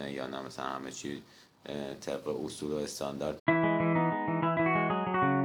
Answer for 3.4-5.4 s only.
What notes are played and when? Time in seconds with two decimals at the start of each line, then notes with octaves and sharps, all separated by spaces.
3.48 E3 E4
3.64 G#3
3.80 E3
3.95 B3 D#4
4.12 G#3
4.28 E3
4.42 E3 E4
4.57 E3 E4
4.66 F#4
4.75 G#3
4.90 F#3 G#4
5.07 F#3
5.14 F#4
5.22 C#3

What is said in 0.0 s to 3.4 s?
یا نه؟ مثلا همه چی طبق اصول و استاندارد